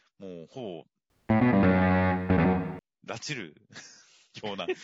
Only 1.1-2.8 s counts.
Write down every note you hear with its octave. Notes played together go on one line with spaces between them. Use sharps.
A2
B2
G2
F#2
F#2
E2
F#2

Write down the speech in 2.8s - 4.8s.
ぼ、拉致るような